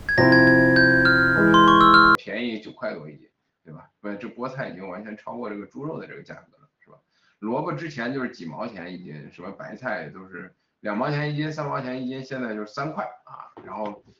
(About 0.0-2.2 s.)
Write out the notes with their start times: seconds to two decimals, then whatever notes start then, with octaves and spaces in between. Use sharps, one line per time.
0.09 G#6
0.18 C3 F3 C4 E4 A#6
0.32 G#6
0.47 G#6
0.76 G6
1.05 F6
1.36 E3 G#3 E4
1.54 C6
1.68 C#6
1.81 E6
1.94 F6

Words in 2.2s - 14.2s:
便宜九块多一斤，对吧？不，这菠菜已经完全超过这个猪肉的这个价格了，是吧？萝卜之前就是几毛钱一斤，什么白菜都是。两毛钱一斤，三毛钱一斤，现在就是三块啊，然后